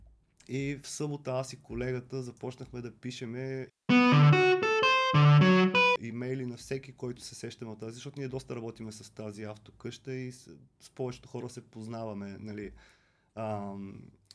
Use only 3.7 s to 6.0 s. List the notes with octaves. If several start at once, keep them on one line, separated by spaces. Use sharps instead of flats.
B3
D3
F#4
A4
C5
D3
F#3
B4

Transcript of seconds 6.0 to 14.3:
имейли на всеки, който се сещаме от тази, защото ние доста работиме с тази автокъща и с, с повечето хора се познаваме, нали. Ам,